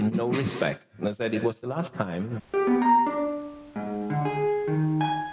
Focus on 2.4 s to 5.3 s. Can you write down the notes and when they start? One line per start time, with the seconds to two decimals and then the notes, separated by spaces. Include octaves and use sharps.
2.54 G4
2.67 B3
2.82 A#5
3.06 D4
3.76 G#2
4.10 D3
4.25 G#4
4.68 D#3
5.01 G#5